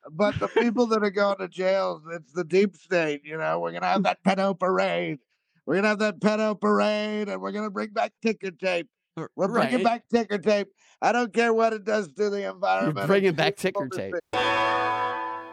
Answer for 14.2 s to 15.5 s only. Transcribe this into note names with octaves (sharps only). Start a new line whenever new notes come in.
A2 B3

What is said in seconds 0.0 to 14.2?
But the people that are going to jail, it's the deep state. You know, we're gonna have that pedo parade. We're gonna have that pedo parade, and we're gonna bring back ticker tape. We're bringing right. back ticker tape. I don't care what it does to the environment. You're bringing back ticker tape.